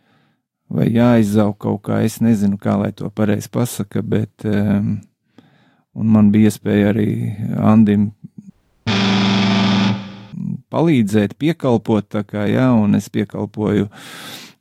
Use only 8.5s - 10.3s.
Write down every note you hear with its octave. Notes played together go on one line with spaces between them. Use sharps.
A2 G3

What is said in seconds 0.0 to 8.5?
vai jāizaug kaut kā. Es nezinu, kā lai to pareizi pasaka, bet um, man bija iespēja arī Andim